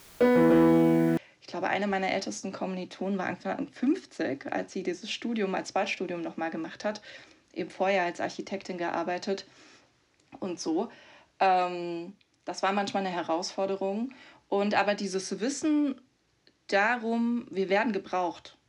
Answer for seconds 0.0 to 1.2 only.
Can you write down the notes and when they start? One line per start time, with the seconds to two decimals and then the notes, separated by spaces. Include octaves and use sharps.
0.21 B3
0.35 E3
0.50 E3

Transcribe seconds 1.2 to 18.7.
ich glaube, eine meiner ältesten Kommilitonen war Anfang 50, als sie dieses Studium als Waldstudium nochmal gemacht hat. Eben vorher als Architektin gearbeitet und so. Ähm, das war manchmal eine Herausforderung. Und aber dieses Wissen darum, wir werden gebraucht.